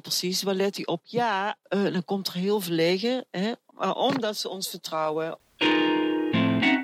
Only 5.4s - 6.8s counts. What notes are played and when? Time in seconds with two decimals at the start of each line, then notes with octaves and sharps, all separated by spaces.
5.61 D#4 F4 G#4 A#4 B4 C#5
6.33 A2 F3 A3 C4 E4
6.62 C4 C#4 D#4 F#4 E5 F#5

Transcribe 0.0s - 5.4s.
precies? Waar let hij op? Ja, eh, dan komt er heel verlegen. Hè? Maar omdat ze ons vertrouwen,